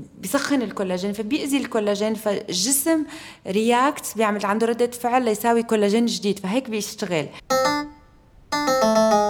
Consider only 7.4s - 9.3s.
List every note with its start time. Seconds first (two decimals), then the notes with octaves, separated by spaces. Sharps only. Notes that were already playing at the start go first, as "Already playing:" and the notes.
7.50 C4
7.65 D4
8.52 D4
8.67 C4
8.82 A3
8.95 A3
9.11 G#3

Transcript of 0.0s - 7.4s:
بيسخن الكولاجين فبيأذي الكولاجين فالجسم react بيعمل عنده ردة فعل ليساوي كولاجين جديد فهيك بيشتغل.